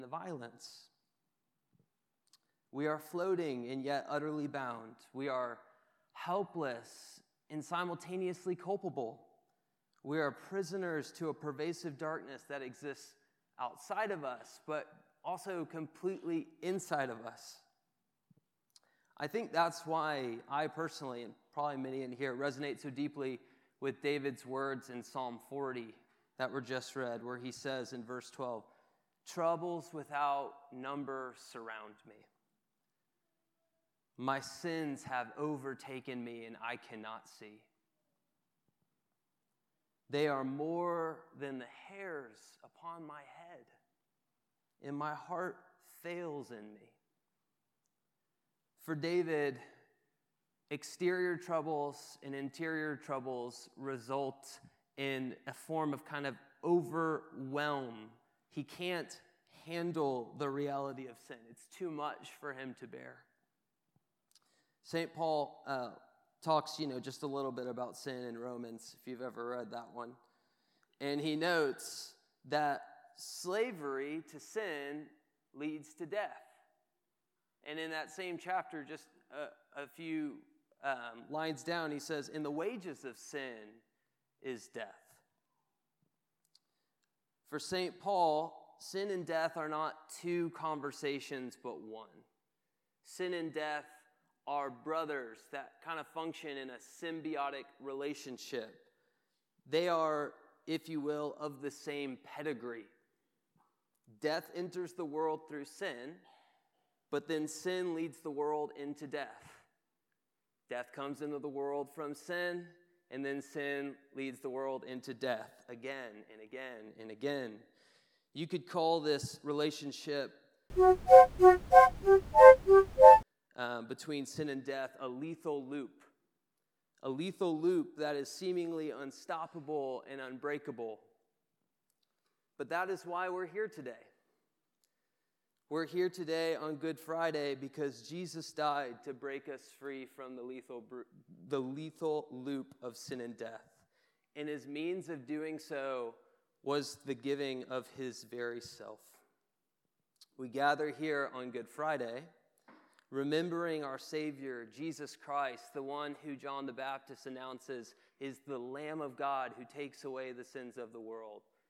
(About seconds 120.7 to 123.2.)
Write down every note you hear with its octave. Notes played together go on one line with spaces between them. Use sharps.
F#4
C5 F#5
F#4
C5 F#5
G4
C5 D#5 A5
G4
C5 D#5 A5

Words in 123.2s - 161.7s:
um, between sin and death a lethal loop a lethal loop that is seemingly unstoppable and unbreakable. But that is why we're here today. We're here today on Good Friday because Jesus died to break us free from the lethal, the lethal loop of sin and death. And his means of doing so was the giving of his very self. We gather here on Good Friday remembering our Savior, Jesus Christ, the one who John the Baptist announces is the Lamb of God who takes away the sins of the world.